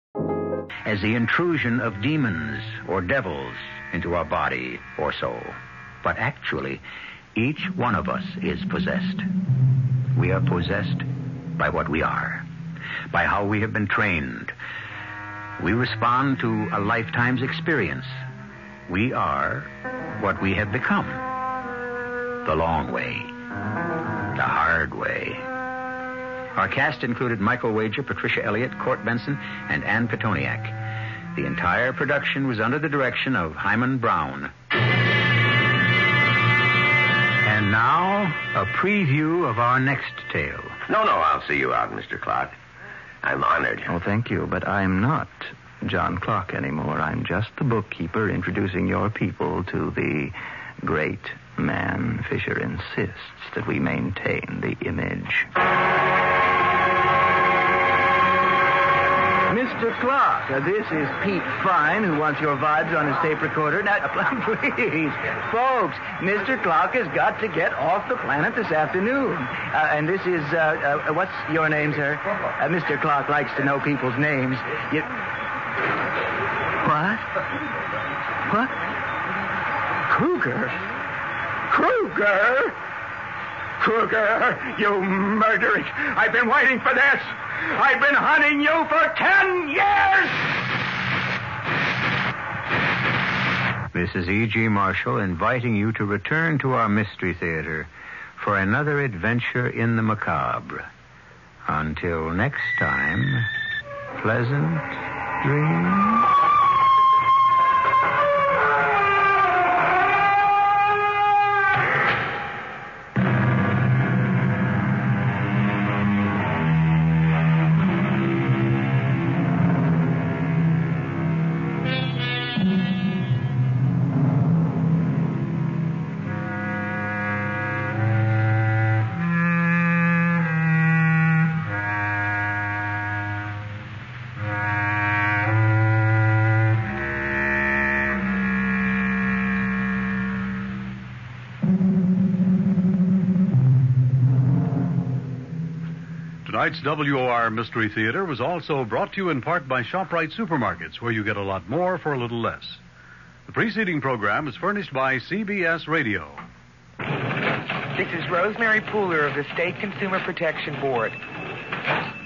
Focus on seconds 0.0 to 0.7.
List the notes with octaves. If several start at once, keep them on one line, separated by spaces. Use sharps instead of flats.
F#2 E3 A3 C4 D#4 G#4
G#4
C5